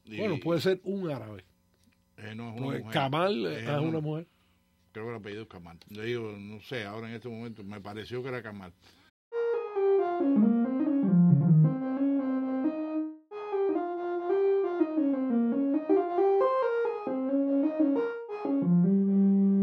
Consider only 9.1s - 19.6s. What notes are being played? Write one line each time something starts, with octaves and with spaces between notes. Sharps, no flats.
A#4
G#4
G4
F4
C#4
G#3
A#3
C4
D#4
C#4
G3
F3
C#3
F3
D#3
C4
C4
C#4
C4
C4
D#4
G#4
G4
D#4
F4
F4
F4
G4
F4
D#4
C#4
C4
A#3
C#4
D#4
G4
F4
F4
G4
C5
A#4
G#4
C4
C#4
C#4
D#4
C#4
A#4
G#4
C#4
F3
G3
G3